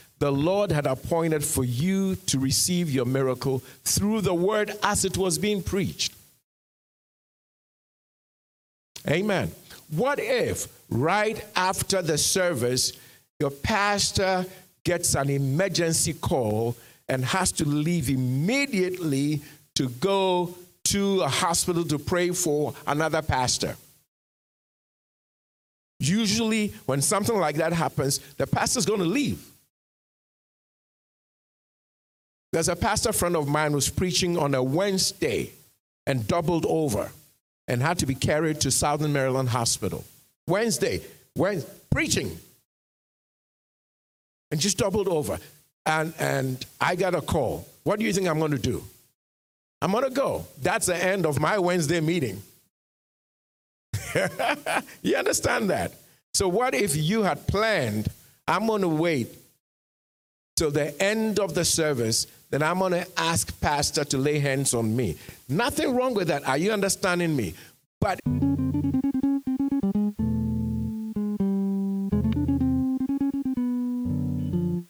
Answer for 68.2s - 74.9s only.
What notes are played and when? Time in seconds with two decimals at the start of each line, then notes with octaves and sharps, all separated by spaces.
68.26 F#2 D3 B3
68.42 C#4
68.58 C4
68.74 D4
68.84 C#4
68.94 C4
69.04 C#4
69.14 C4
69.23 C#4
69.47 C4
69.59 C#4
69.71 C#4
69.83 G3
69.95 G#3
70.19 E2 B2 A3
71.16 G#3
71.40 G3
72.12 E2 C3 G#3
72.24 A3
72.36 D4
72.48 C#4
72.60 C4
73.00 C4
73.09 C#4
73.21 C#4
73.34 C#4
73.45 C4
73.57 B3
74.05 F#2 D3
74.53 F3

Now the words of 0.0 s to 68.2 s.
the Lord had appointed for you to receive your miracle through the word as it was being preached? Amen. What if right after the service, your pastor gets an emergency call and has to leave immediately to go to a hospital to pray for another pastor? Usually, when something like that happens, the pastor's going to leave. There's a pastor friend of mine who's preaching on a Wednesday and doubled over and had to be carried to Southern Maryland Hospital. Wednesday, Wednesday preaching. And just doubled over. And, and I got a call. What do you think I'm going to do? I'm going to go. That's the end of my Wednesday meeting. you understand that? So, what if you had planned, I'm going to wait till the end of the service, then I'm going to ask Pastor to lay hands on me. Nothing wrong with that. Are you understanding me? But